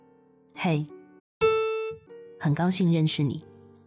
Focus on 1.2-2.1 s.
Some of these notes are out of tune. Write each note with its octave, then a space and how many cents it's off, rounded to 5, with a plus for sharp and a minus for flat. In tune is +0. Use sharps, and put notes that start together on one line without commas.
A4 +5